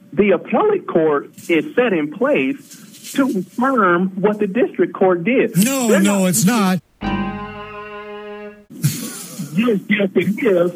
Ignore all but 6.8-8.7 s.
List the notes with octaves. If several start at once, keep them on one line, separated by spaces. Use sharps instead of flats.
G1 G#2 G3 G#3 G5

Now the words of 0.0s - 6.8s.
the appellate court is set in place to affirm what the district court did. No, They're no, it's not.